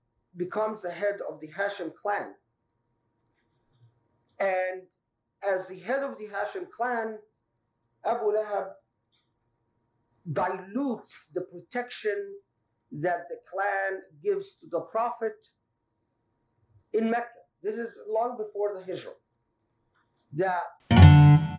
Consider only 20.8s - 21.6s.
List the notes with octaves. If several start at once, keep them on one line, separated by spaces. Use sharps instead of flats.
A#2
F#2
D3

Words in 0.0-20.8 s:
becomes the head of the Hashim clan and as the head of the Hashim clan, Abu Lahab dilutes the protection that the clan gives to the Prophet in Mecca. This is long before the Hijrah. That